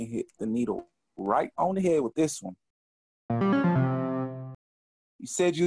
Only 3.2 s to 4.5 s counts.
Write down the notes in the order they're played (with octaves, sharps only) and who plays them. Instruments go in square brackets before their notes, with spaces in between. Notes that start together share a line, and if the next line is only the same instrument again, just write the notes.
[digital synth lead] A#2
G3
C#4
F3
C3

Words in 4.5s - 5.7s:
You said you